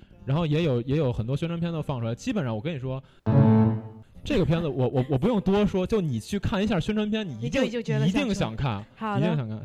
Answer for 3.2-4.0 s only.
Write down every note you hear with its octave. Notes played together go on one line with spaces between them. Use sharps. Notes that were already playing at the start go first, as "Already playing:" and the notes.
A2
C#3
A2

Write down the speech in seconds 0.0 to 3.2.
然后也有也有很多宣传片都放出来。基本上我跟你说，